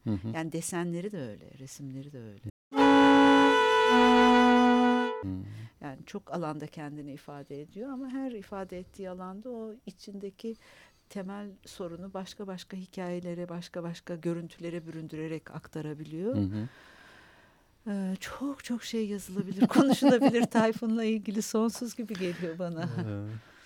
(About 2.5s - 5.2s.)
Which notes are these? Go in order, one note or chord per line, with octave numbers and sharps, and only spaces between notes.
C#4 A4 B4
B3